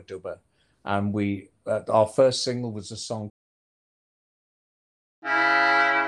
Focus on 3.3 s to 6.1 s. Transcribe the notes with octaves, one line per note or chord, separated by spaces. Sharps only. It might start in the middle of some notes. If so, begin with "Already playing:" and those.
C#3 E4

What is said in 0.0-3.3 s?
dubba. And we, uh, our first single was a song